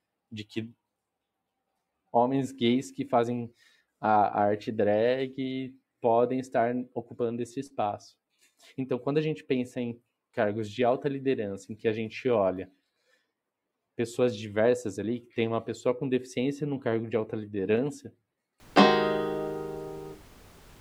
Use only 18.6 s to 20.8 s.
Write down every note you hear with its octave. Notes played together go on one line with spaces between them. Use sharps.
D#3 G#3 F#4 G4